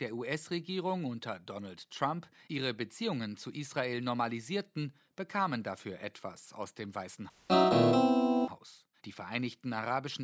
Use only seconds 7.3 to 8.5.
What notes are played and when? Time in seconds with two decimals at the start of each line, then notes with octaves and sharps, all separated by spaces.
7.50 F#3 C#4 D#4 E4
7.71 A#2 D#3 A3 B3 E4
7.93 C4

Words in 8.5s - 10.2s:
Haus. Die Vereinigten Arabischen